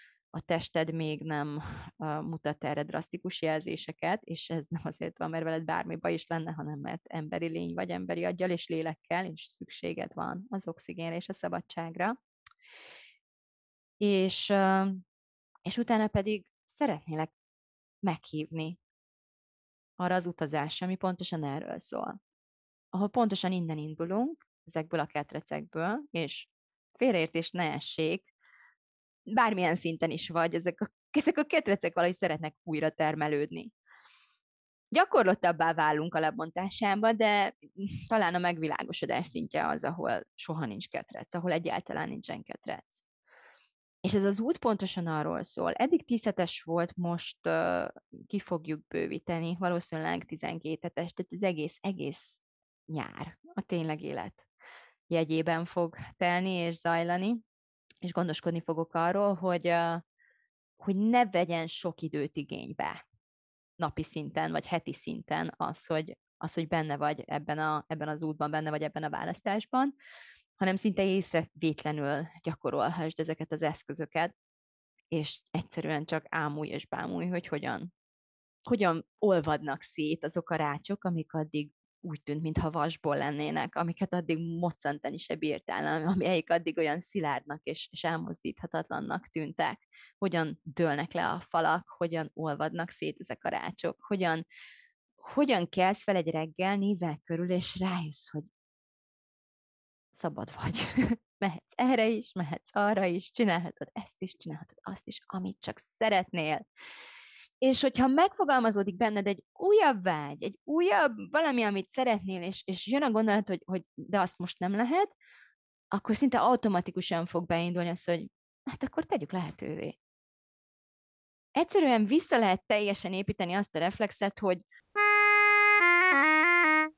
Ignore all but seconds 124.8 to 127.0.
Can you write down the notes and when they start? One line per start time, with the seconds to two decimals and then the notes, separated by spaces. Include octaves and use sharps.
124.97 G#4
125.80 F4
126.01 F#4
126.13 C#4
126.23 D#4
126.44 F4
126.64 D#4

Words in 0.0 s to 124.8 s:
a tested még nem mutat erre drasztikus jelzéseket, és ez nem azért van, mert veled bármi baj is lenne, hanem mert emberi lény vagy emberi aggyal és lélekkel, és szükséged van az oxigénre és a szabadságra. És, és utána pedig szeretnélek meghívni arra az utazásra, ami pontosan erről szól ahol pontosan innen indulunk, ezekből a ketrecekből, és félreértés ne essék, bármilyen szinten is vagy, ezek a, ezek a ketrecek valahogy szeretnek újra termelődni. Gyakorlottabbá válunk a lebontásába, de talán a megvilágosodás szintje az, ahol soha nincs ketrec, ahol egyáltalán nincsen ketrec. És ez az út pontosan arról szól. Eddig 10 hetes volt, most uh, ki fogjuk bővíteni, valószínűleg 12 hetes, tehát az egész, egész nyár, a tényleg élet jegyében fog telni és zajlani, és gondoskodni fogok arról, hogy, hogy ne vegyen sok időt igénybe napi szinten, vagy heti szinten az, hogy, az, hogy benne vagy ebben, a, ebben az útban, benne vagy ebben a választásban, hanem szinte észrevétlenül gyakorolhassd ezeket az eszközöket, és egyszerűen csak ámulj és bámulj, hogy hogyan, hogyan olvadnak szét azok a rácsok, amik addig úgy tűnt, mintha vasból lennének, amiket addig moccantani se bírtál, amelyik addig olyan szilárdnak és, és elmozdíthatatlannak tűntek. Hogyan dőlnek le a falak, hogyan olvadnak szét ezek a rácsok, hogyan, hogyan kelsz fel egy reggel, nézel körül, és rájössz, hogy szabad vagy. mehetsz erre is, mehetsz arra is, csinálhatod ezt is, csinálhatod azt is, amit csak szeretnél. És hogyha megfogalmazódik benned egy újabb vágy, egy újabb valami, amit szeretnél, és, és jön a gondolat, hogy, hogy de azt most nem lehet, akkor szinte automatikusan fog beindulni az, hogy hát akkor tegyük lehetővé. Egyszerűen vissza lehet teljesen építeni azt a reflexet, hogy,